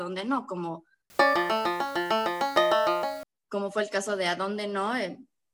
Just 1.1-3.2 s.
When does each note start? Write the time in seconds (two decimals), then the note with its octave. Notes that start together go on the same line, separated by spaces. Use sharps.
1.19 C#4 D5
1.36 F3
1.50 A3
1.65 F3
1.80 C#4
1.95 F3
2.11 A3
2.26 F3
2.41 C#4
2.56 F3 D#5
2.71 A3
2.87 F3
3.03 C#4